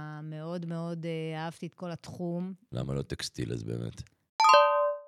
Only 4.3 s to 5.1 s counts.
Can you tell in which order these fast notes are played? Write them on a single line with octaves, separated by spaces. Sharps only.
A5 D#6 C6 D5